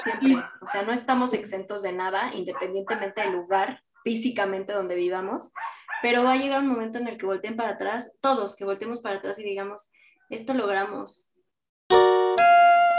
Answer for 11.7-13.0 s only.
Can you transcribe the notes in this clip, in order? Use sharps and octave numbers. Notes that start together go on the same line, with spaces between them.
F#4 A#4 D5
F5 G#5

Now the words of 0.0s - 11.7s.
Siempre. O sea, no estamos exentos de nada, independientemente del lugar físicamente donde vivamos, pero va a llegar un momento en el que volteen para atrás, todos que volteemos para atrás y digamos, esto logramos